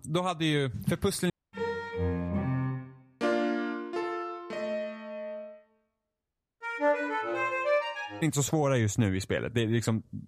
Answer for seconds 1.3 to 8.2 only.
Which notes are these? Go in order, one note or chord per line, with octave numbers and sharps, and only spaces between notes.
A#4
F2
C3
A#3 D4 F4
F4 A4
A3 D#5
A#4
D4
B4
A4
A#2
C5
C5
D5
A#5
G#5
G#2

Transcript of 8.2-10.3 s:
är inte så svåra just nu i spelet. Det är liksom,